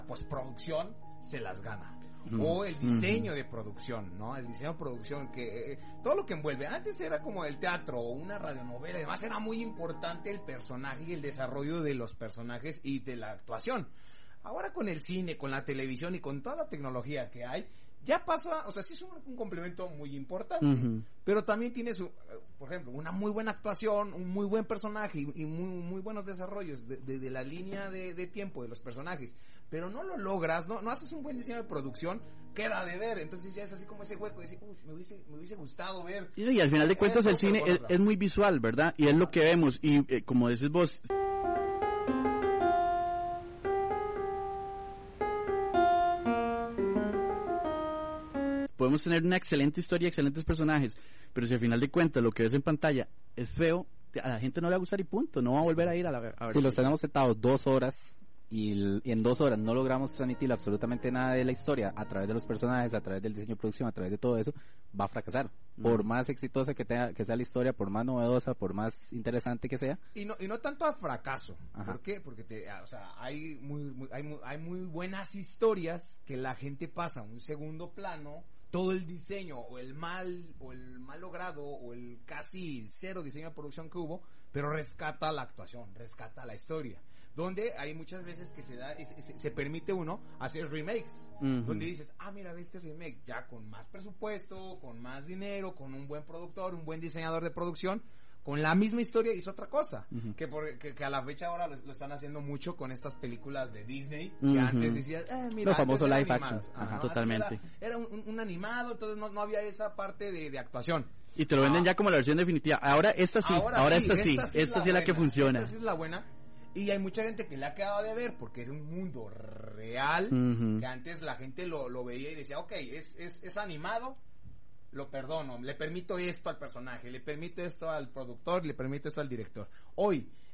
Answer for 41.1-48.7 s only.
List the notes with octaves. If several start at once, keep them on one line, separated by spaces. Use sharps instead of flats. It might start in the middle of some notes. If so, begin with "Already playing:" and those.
Already playing: G4
F4
G4
G#4
C4
G#4
G4
F4
G4
G#4
G4
G#4
G4
F4
A#3
G3
G#3
G4
G#4
F4
D#4
C#4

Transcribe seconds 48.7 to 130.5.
podemos tener una excelente historia, excelentes personajes, pero si al final de cuentas lo que ves en pantalla es feo, a la gente no le va a gustar y punto. No va a volver a ir a la a ver. Si los tenemos sentados dos horas y, en dos horas no logramos transmitir absolutamente nada de la historia a través de los personajes, a través del diseño de producción, a través de todo eso, va a fracasar. Por más exitosa que, tenga, que sea la historia, por más novedosa, por más interesante que sea. Y no, y no tanto a fracaso. Ajá. ¿Por qué? Porque te, ah, o sea, hay muy, muy- hay, muy, hay muy buenas historias que la gente pasa a un segundo plano. Todo el diseño o el mal o el mal logrado o el casi cero diseño de producción que hubo, pero rescata la actuación, rescata la historia. Donde hay muchas veces que se da, se, permite uno hacer remakes. Donde dices, ah, mira, ve este remake ya con más presupuesto, con más dinero, con un buen productor, un buen diseñador de producción, con la misma historia hizo otra cosa. que, por- que, que a la fecha ahora lo, lo están haciendo mucho con estas películas de Disney, que Ujú. antes decías, eh, mira, Lo famoso antes eran live action. Ajá, antes Totalmente. Era, era un, un animado, entonces no, no había esa parte de, de actuación. Y te lo venden Ah. ya como la versión definitiva. Ahora esta sí, ahora, esta sí, esta, sí es la que buena, funciona. Esta sí es la buena. Y hay mucha gente que le ha quedado de ver porque es un mundo real Ujú. que antes la gente lo, lo veía y decía, ok, es, es, es animado, lo perdono, le permito esto al personaje, le permito esto al productor, le permito esto al director. Hoy,